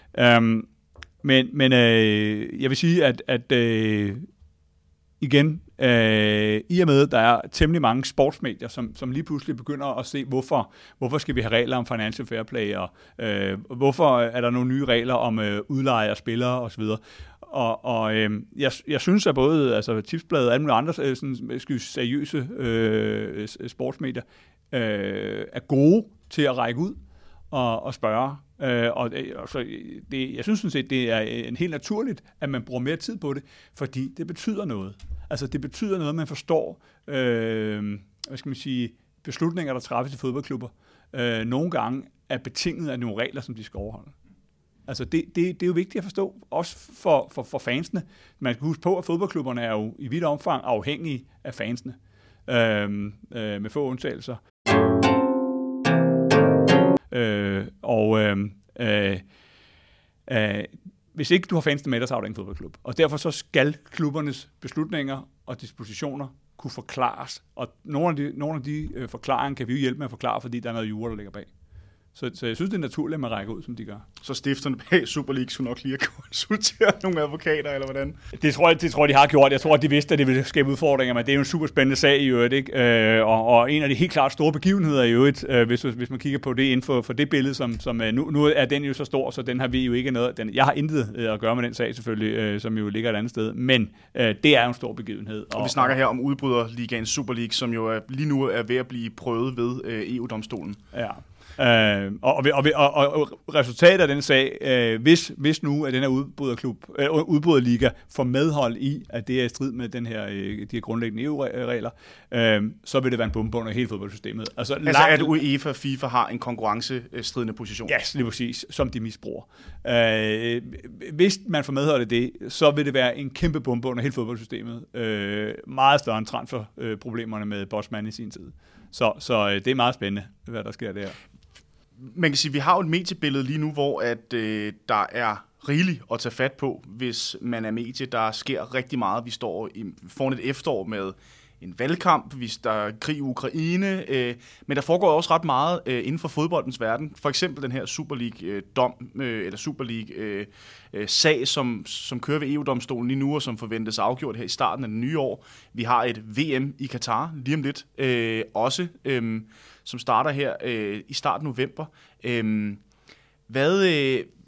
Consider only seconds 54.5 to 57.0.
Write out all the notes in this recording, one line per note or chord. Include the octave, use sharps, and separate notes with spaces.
F#2 A2 F4 G4 E5 C6
C4 F4 F#5 A5 A#5
C3 E3 A#3
A2 C3 D#3 A#3 A#4
C#3 F3 F#3 D#5 A#5 C6